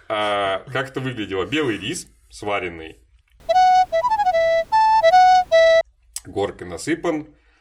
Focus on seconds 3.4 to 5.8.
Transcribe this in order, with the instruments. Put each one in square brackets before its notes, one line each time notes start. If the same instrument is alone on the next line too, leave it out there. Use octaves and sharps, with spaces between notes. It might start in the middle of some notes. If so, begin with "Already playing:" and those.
[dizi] E5
F#5
E5
B5
A5
G#5
F#5
E5
A5
E5
F#5
E5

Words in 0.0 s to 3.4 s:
а, как это выглядело? Белый рис сваренный,